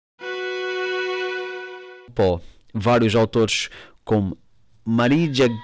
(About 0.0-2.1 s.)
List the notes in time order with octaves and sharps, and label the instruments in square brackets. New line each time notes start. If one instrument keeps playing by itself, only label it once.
[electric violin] F#4 B4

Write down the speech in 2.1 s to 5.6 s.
Pó. Vários autores, como Marija